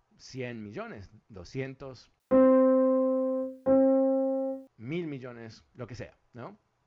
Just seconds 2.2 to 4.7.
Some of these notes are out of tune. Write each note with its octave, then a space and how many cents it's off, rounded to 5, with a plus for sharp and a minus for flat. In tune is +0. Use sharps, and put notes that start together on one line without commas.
C4 -5
C4 +35